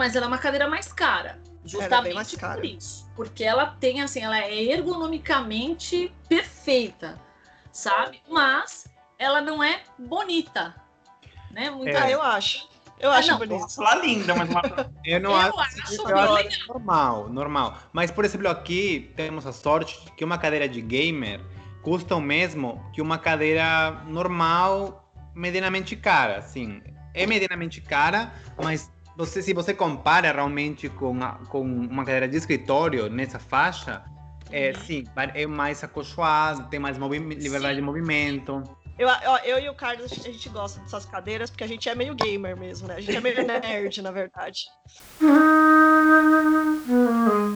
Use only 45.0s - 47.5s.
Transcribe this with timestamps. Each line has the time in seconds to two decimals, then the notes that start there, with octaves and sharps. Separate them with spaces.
45.21 D#4
45.29 C#4
45.35 D#4
46.86 B3
47.06 A#3
47.27 G#3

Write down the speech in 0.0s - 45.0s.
Mas ela é uma cadeira mais cara. Justamente mais cara. por isso. Porque ela tem, assim, ela é ergonomicamente perfeita, sabe? Mas ela não é bonita. Né? Muita... É. Ah, eu acho. Eu Ah, acho não, bonito. Posso falar linda, mas uma... Eu não Eu acho, acho eu bem acho legal. normal, normal. Mas, por exemplo, aqui temos a sorte que uma cadeira de gamer custa o mesmo que uma cadeira normal, medianamente cara, assim. É medianamente cara, mas você, se você compara realmente com, a- com uma cadeira de escritório nessa faixa, é, sim, é mais acolchoado, tem mais liberdade de movimento. Eu, eu, eu e o Carlos, a gente gosta dessas cadeiras porque a gente é meio gamer mesmo, né? A gente é meio nerd, na verdade.